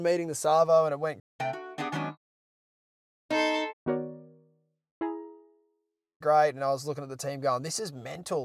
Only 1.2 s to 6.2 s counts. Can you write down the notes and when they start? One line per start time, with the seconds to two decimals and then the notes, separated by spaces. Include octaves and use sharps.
1.40 C3 A3 G5
1.53 F#4
1.78 B3 D4 G4 G#4 F#5
1.92 D#3 F#3 G#3 B3 C#4 D4
3.30 D#4 A4 C6
3.86 D#3 B3 F#4 A#4 C#5 D5
5.01 E4 G#4 A#5